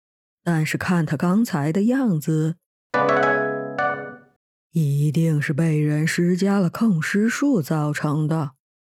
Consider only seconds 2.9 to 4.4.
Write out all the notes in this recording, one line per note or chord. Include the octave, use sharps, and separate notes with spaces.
C#3 G#3 B3 B4 D5
C#5 E5
F#5
E5 G#5
D5 F#5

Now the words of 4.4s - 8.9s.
一定是被人施加了控尸术造成的。